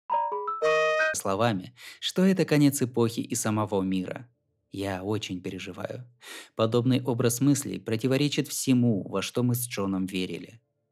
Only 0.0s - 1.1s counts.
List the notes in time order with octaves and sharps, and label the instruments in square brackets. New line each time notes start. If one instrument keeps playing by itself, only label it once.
[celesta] D5 A#5 B5
G#4 B5
E6
[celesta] A#4 C#6 [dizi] D#5
[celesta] F#6 G6 D#7